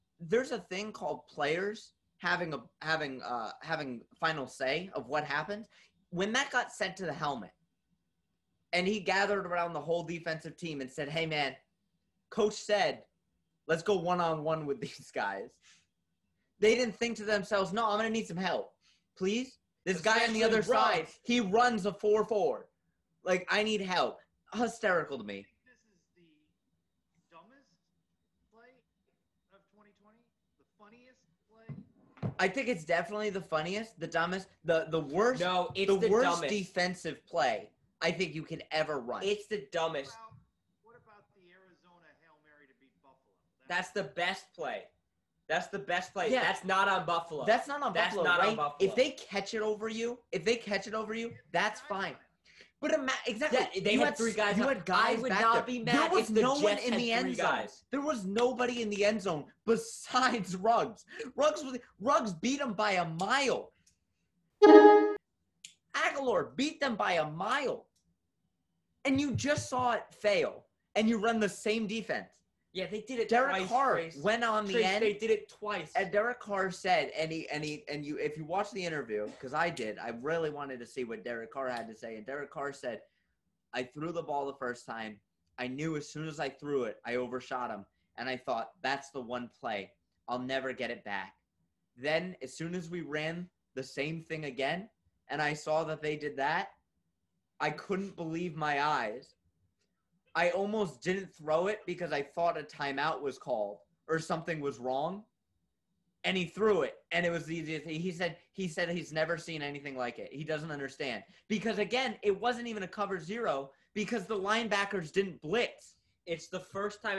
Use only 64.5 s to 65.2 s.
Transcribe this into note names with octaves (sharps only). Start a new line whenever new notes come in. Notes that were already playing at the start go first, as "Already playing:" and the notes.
G#4
D#4
G#4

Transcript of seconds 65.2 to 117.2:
Agholor beat them by a mile, and you just saw it fail. And you run the same defense. yeah, they did it Derek twice. Carr Trace. went on the Trace, end. They did it twice. And Derek Carr said, and he and he and you, if you watch the interview, because I did, I really wanted to see what Derek Carr had to say. And Derek Carr said, "I threw the ball the first time. I knew as soon as I threw it, I overshot him, and I thought that's the one play. I'll never get it back. Then, as soon as we ran the same thing again, and I saw that they did that, I couldn't believe my eyes." I almost didn't throw it because I thought a timeout was called or something was wrong and he threw it and it was the easiest thing. he said he said he's never seen anything like it he doesn't understand because again it wasn't even a cover zero because the linebackers didn't blitz It's the first time